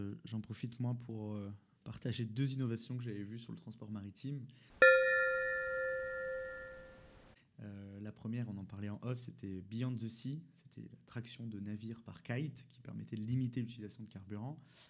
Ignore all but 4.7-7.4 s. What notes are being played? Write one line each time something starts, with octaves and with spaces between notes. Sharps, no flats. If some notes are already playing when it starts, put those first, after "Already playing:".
C5 F6 A6 A#6